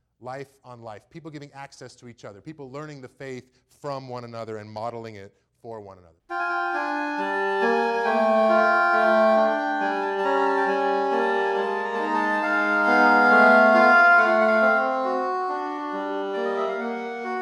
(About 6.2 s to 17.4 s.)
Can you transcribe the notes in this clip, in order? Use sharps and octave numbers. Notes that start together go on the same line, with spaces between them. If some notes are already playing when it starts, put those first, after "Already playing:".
F4 G5
G#5
G5
D4 G#5
G3 A5
A#3 G#5
G#5
A3 G5
F4
A3
D4
G3 G#5
A5
A5
C#4 A#5
A5
G5
G3 G#5
A#3 A5
G#5
G#3 A5
A#5
A5
D#4 A#5
A5
G#3 F5
B3
A3
F4
A3 F#5
F#5
F5
C4
F#4
D4
G3
A#3 D5
D#5
E5
F5
A#3 F#5
F#4